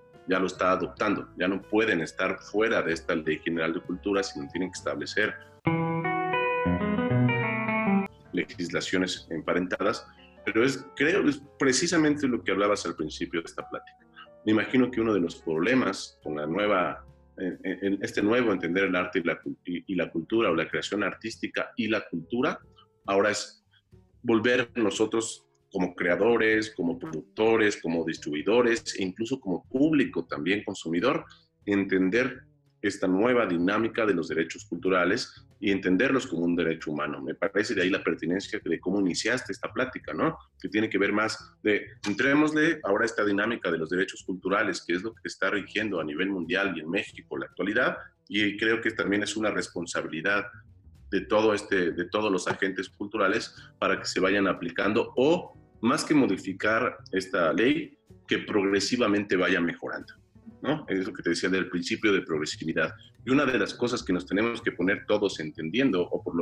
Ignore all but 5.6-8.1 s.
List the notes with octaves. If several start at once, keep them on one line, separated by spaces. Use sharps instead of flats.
E3
F#4
B4
F2
G#3
B3
B2
A#4
A3
A3
G3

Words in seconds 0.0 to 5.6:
ya lo está adoptando. Ya no pueden estar fuera de esta ley general de cultura, sino tienen que establecer